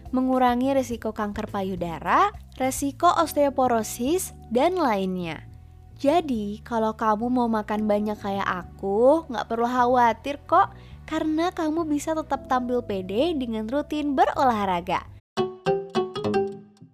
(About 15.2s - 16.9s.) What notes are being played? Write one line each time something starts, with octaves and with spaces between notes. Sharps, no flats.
A3 F#4
F3 G4
A3 F#4
G#4
G#2
G4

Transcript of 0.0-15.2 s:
mengurangi risiko kanker payudara, risiko osteoporosis, dan lainnya. Jadi, kalau kamu mau makan banyak kayak aku, nggak perlu khawatir kok, karena kamu bisa tetap tampil pede dengan rutin berolahraga.